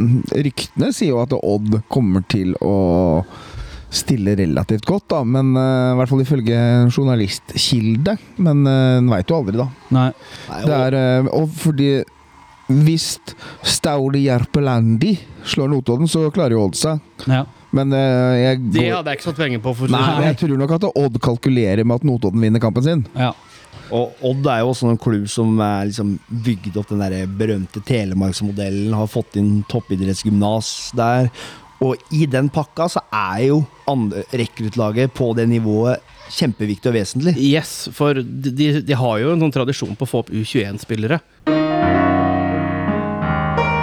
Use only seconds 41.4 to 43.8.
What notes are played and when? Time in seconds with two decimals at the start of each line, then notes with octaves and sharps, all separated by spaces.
41.47 D#3 D#4
41.71 F4
41.82 F#2
41.94 F#4
42.18 D#3
42.52 D#3
42.88 G#3
43.22 D#2
43.57 A#4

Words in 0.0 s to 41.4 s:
ryktene sier jo at Odd kommer til å stille relativt godt, da. Men uh, i hvert fall ifølge journalistkilde. Men uh, en veit jo aldri, da. Nei, Det er, uh, og fordi hvis Stauli Jerpelandi slår Notodden, så klarer jo Odd seg. Ja. Men uh, jeg Det hadde jeg ikke satt penger på. For Nei, men jeg tror nok at Odd kalkulerer med at Notodden vinner kampen sin. ja. Og Odd er jo også en klubb som er liksom bygd opp den der berømte Telemarksmodellen. Har fått inn toppidrettsgymnas der. Og i den pakka så er jo rekruttlaget på det nivået kjempeviktig og vesentlig. Yes, for de, de, de har jo en sånn tradisjon på å få opp U21-spillere.